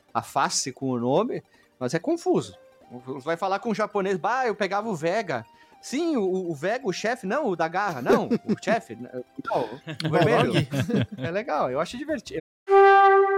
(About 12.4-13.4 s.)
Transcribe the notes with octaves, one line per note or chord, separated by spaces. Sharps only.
G4